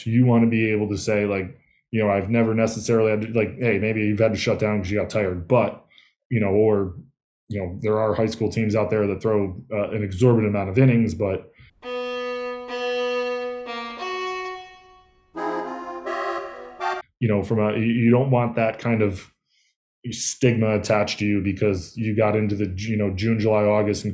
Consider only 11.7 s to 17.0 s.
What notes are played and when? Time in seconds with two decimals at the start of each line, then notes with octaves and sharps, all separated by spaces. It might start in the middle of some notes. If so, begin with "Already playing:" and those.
11.83 B3
12.68 B3
13.66 A#3
13.98 F#4
15.36 F3 C4 D#4 E4 G#4
15.65 C4 F4
16.06 F4 G4 C#5 D#5 E5
16.52 B3
16.80 F#4 D#5 F5 G5 A5 D6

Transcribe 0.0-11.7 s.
You want to be able to say like, you know, I've never necessarily had to, like, hey, maybe you've had to shut down because you got tired, but you know, or you know there are high school teams out there that throw uh, an exorbitant amount of innings but